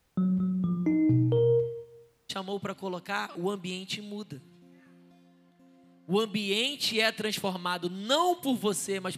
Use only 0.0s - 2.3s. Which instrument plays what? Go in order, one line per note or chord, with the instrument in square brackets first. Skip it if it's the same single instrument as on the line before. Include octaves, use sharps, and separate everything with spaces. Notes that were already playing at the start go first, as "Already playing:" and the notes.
[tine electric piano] F#3
F#3
F3
D#4
B2
A#4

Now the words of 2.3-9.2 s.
chamou para colocar, o ambiente muda. O ambiente é transformado não por você, mas